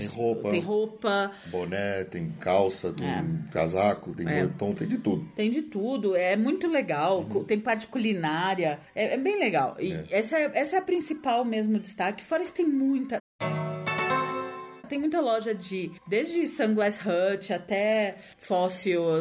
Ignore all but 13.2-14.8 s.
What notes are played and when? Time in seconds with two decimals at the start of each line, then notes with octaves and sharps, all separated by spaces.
13.40 D#3 F#3 A3
13.86 F#4 A4
13.98 F#4 A4
14.10 C4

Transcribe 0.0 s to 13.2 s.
Tem roupa. Tem roupa. boné, tem calça, tem É. casaco, tem É. moletom, tem de tudo. Tem de tudo, é muito legal. cu- Tem parte culinária, é, é bem legal. E É. essa, é, essa é a principal mesmo destaque. Fora isso, tem muita,